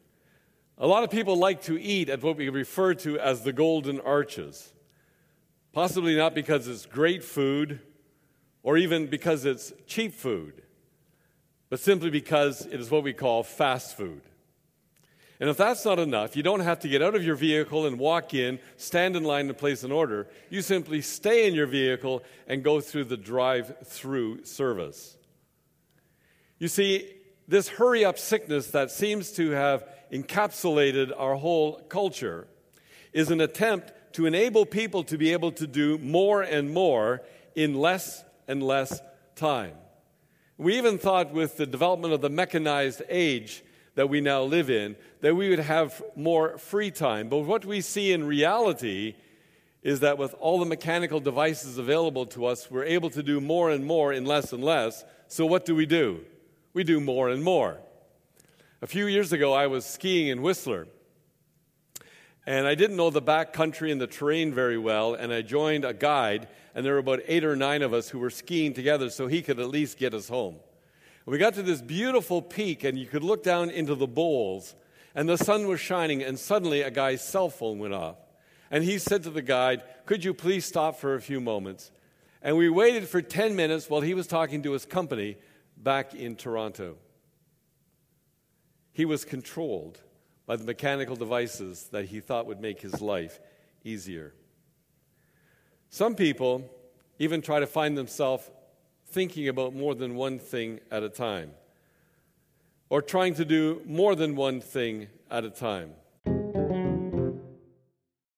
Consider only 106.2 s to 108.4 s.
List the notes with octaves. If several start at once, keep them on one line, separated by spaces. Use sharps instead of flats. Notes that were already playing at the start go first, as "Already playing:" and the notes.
F2 C3 G#3
F2 D3 G3
F#3
E2 C#3
F2 C3 F3